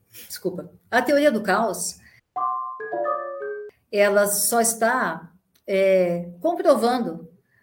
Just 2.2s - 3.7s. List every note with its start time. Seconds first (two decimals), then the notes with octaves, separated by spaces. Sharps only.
2.36 F#5 C6 D6
2.80 A4 G#6
2.91 F4 D5 F5 F#5
3.04 C#5 D6 D#6 A6
3.40 G#4 G6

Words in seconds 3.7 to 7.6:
ela só está é, comprovando